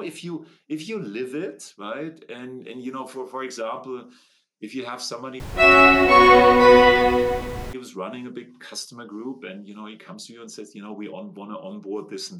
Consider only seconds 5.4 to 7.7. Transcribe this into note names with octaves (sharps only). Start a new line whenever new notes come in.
C#4 F#4 E5 E6
B3 F#4 C#5 C#6
B3 F#4 B4 B5